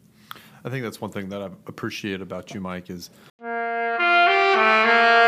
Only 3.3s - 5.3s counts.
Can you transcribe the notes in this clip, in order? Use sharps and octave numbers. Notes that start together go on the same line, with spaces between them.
A#3
F4
G4
A3
A#3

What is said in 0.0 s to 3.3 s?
I think that's one thing that I appreciate about you, Mike, is